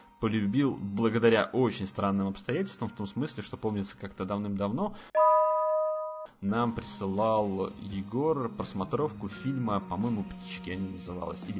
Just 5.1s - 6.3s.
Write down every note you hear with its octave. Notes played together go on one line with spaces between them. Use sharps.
D#5 B5 D#6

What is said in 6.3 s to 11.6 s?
нам присылал Егор просмотровку фильма, по-моему, «Птички» они называлась, или